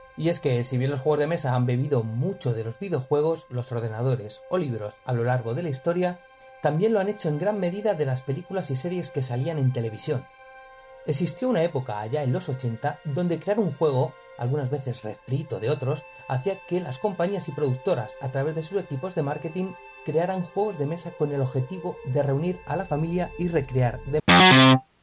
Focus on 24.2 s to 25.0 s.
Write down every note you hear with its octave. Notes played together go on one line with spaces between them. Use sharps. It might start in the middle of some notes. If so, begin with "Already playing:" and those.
F2
F#3
C3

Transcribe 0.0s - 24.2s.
Y es que, si bien los juegos de mesa han bebido mucho de los videojuegos, los ordenadores o libros a lo largo de la historia, también lo han hecho en gran medida de las películas y series que salían en televisión, Existió una época allá en los 80 donde crear un juego, algunas veces refrito de otros, hacía que las compañías y productoras, a través de sus equipos de marketing, crearan juegos de mesa con el objetivo de reunir a la familia y recrear de